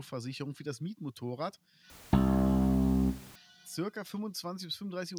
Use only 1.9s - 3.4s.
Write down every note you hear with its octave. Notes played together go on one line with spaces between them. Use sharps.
C2